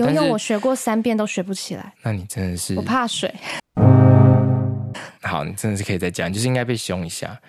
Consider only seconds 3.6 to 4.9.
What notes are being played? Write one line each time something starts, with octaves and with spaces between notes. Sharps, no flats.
G#2 C3